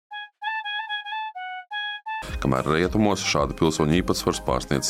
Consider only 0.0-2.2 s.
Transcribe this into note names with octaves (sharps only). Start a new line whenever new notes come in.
G#5
G#5
A5
G#5
A5
G#5
G#5
A5
F#5
G#5
A5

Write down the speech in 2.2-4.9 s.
kamēr rietumos šāda pilsoņu īpatsvars pārsniedz